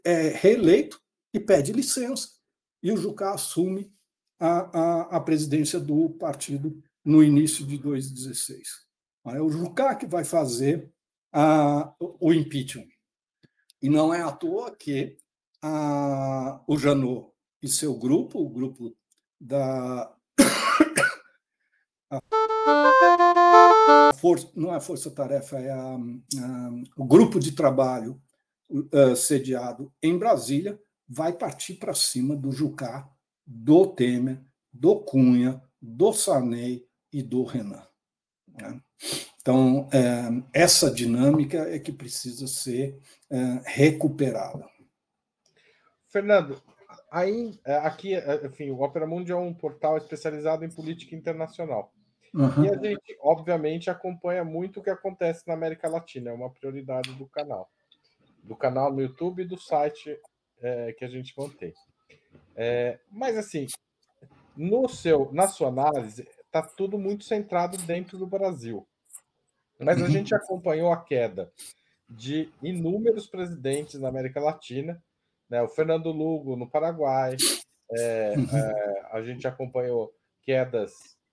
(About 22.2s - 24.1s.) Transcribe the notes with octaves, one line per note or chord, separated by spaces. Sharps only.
A4
A4
D4
C5
F4
F4
F4
A4
A4
D4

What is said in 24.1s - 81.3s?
força, não é a força-tarefa, é a, a, o grupo de trabalho uh, sediado em Brasília, vai partir para cima do Jucá, do Temer, do Cunha, do Sarney e do Renan. Né? Então, é, essa dinâmica é que precisa ser é, recuperada. Fernando, Aí, é, aqui, é, enfim, o Opera Mundi é um portal especializado em política internacional. Uhum. E a gente, obviamente, acompanha muito o que acontece na América Latina, é uma prioridade do canal. Do canal no YouTube e do site é, que a gente mantém. É, mas, assim, no seu, na sua análise, está tudo muito centrado dentro do Brasil. Mas a uhum. gente acompanhou a queda de inúmeros presidentes na América Latina né? O Fernando Lugo no Paraguai, é, é, a gente acompanhou quedas